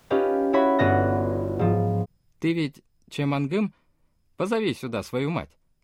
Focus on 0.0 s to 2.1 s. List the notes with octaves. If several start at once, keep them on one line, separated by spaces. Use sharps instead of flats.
C#4 D#4 F4 G4 B4
E4 F#4 C#5 B5
G1 B3 F#4 F#6 A#6
G#2 F3